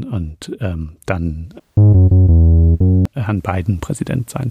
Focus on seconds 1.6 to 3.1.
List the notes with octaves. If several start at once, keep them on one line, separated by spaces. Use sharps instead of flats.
G#2
F#2
F#2
E2
F#2